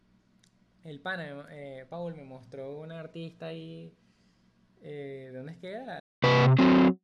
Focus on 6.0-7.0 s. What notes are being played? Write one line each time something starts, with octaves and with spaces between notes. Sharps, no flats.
C3 B4
F#3 C4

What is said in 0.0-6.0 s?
El pana, eh, Paul me mostró una artista ahí. Eh, ¿de ¿Dónde es que era?